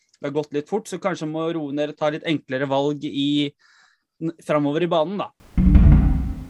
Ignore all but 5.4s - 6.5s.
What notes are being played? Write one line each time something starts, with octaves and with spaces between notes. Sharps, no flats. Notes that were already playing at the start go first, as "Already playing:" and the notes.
E3
D3
A3
D3
C4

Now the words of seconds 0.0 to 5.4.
det har gått litt fort. Så kanskje han må roe ned og ta litt enklere valg i framover i banen, da.